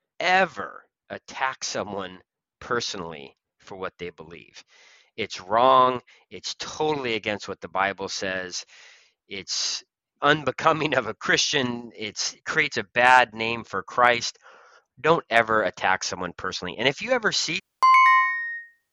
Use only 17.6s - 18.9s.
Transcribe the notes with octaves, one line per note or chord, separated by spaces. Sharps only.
C6
C#7
A#6